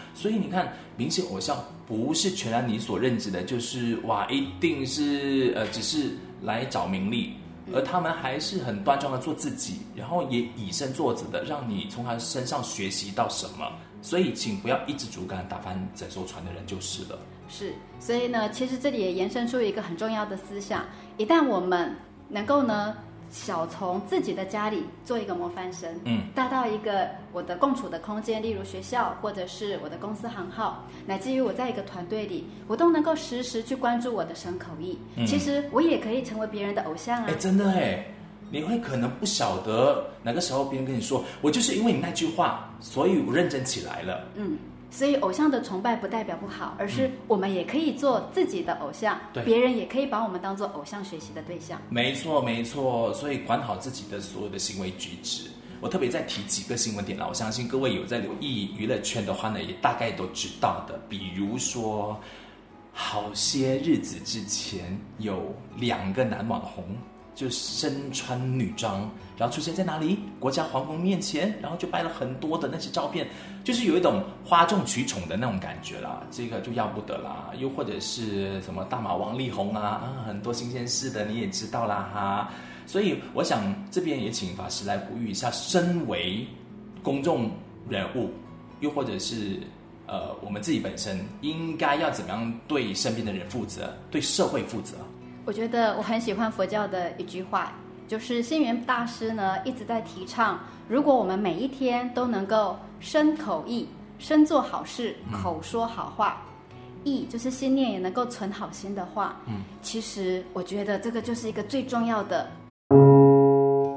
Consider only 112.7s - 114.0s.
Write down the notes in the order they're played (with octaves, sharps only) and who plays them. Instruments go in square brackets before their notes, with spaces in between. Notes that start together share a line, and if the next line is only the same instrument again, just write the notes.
[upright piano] C#3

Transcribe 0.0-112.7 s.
所以你看，明星偶像不是全然你所认知的，就是哇，一定是呃，只是来找名利。而他们还是很端庄的做自己，然后也以身作则的，让你从他身上学习到什么。所以，请不要一直主干打翻整艘船的人就是了。是，所以呢，其实这里也延伸出一个很重要的思想：一旦我们能够呢小从自己的家里做一个模范生，嗯，大到一个我的共处的空间，例如学校或者是我的公司行号，乃至于我在一个团队里，我都能够时时去关注我的身口意。嗯，其实我也可以成为别人的偶像啊！哎，真的哎，你会可能不晓得哪个时候别人跟你说，我就是因为你那句话，所以我认真起来了。嗯。所以，偶像的崇拜不代表不好，而是我们也可以做自己的偶像，对，别人也可以把我们当做偶像学习的对象。没错，没错。所以，管好自己的所有的行为举止。我特别再提几个新闻点了，我相信各位有在留意娱乐圈的话呢，也大概都知道的。比如说，好些日子之前有两个男网红。就身穿女装，然后出现在哪里？国家皇宫面前，然后就拍了很多的那些照片，就是有一种哗众取宠的那种感觉啦。这个就要不得啦。又或者是什么大马王力宏啊，啊， 很多新鲜事的你也知道啦哈。所以我想这边也请法师来呼吁一下，身为公众人物，又或者是呃我们自己本身，应该要怎么样对身边的人负责，对社会负责。我觉得我很喜欢佛教的一句话，就是星云大师呢一直在提倡，如果我们每一天都能够身口意，身做好事，口说好话，意就是心念也能够存好心的话，嗯，其实我觉得这个就是一个最重要的